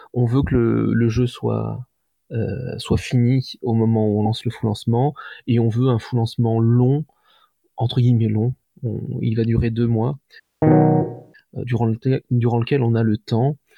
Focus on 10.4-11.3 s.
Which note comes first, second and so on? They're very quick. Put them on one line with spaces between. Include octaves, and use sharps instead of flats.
D#3 B2 F#3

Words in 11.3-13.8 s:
euh, durant, le durant lequel on a le temps,